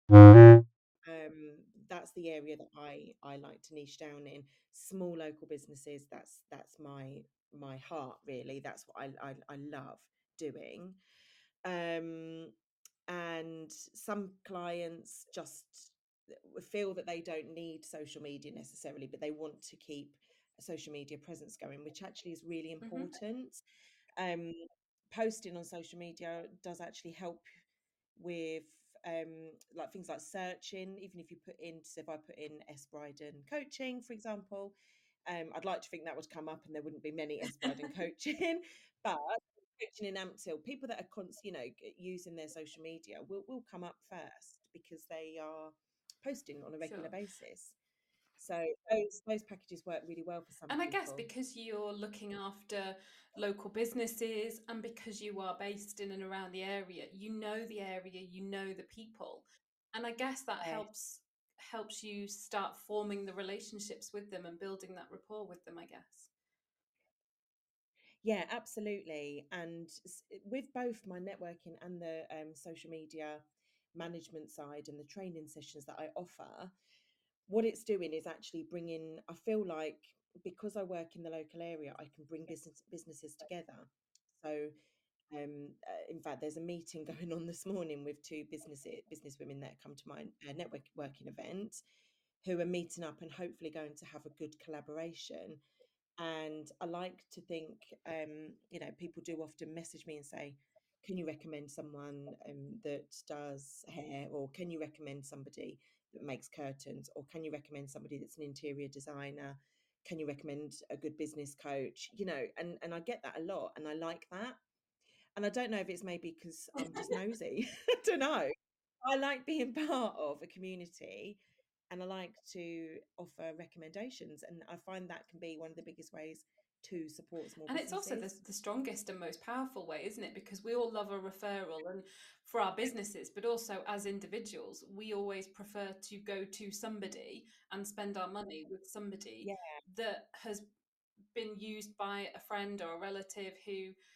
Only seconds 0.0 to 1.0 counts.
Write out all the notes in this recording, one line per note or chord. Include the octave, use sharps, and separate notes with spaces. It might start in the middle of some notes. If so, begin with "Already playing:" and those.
G#2
A#2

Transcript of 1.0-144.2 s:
Um, that's the area that I I like to niche down in. Small local businesses. That's that's my my heart really. That's what I I, I love doing. Um, and some clients just feel that they don't need social media necessarily, but they want to keep a social media presence going, which actually is really Mhm. important. Um, posting on social media does actually help with um, like things like searching. Even if you put in, so if I put in S Brydon coaching, for example, um, I'd like to think that would come up and there wouldn't be many S Brydon coaching, but coaching in Ampthill, people that are const, you know using their social media will will come up first because they are posting on a regular Sure. basis. So those those packages work really well for some And I guess because you're looking after local businesses and because you are based in and around the area, you know the area, you know the people. And I guess that helps helps you start forming the relationships with them and building that rapport with them, I guess. Yeah, absolutely. And with both my networking and the um, social media management side and the training sessions that I offer, what it's doing is actually bringing, I feel like because I work in the local area, I can bring business businesses together. So Um, uh, in fact, there's a meeting going on this morning with two business business women that come to my uh, networking event, who are meeting up and hopefully going to have a good collaboration. And I like to think, um, you know, people do often message me and say, "Can you recommend someone um, that does hair, or can you recommend somebody that makes curtains, or can you recommend somebody that's an interior designer?" can you recommend a good business coach you know and and i get that a lot and i like that and I don't know if it's maybe because I'm just nosy. I don't know. I like being part of a community and I like to offer recommendations. And I find that can be one of the biggest ways to support small and it's also the, the strongest and most powerful way isn't it? Because we all love a referral and for our businesses but also as individuals we always prefer to go to somebody and spend our money with somebody yeah. that has been used by a friend or a relative who